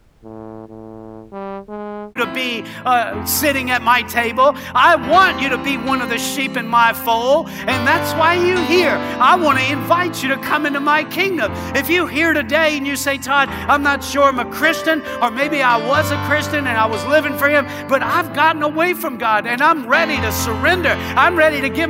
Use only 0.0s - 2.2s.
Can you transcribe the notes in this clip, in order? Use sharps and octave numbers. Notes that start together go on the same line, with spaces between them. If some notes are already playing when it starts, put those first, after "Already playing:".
A2
A2
G3
G#3